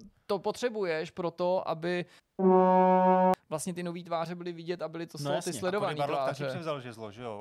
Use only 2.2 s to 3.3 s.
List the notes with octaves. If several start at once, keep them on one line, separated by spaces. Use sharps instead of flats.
F#3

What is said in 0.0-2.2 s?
to potřebuješ pro to, aby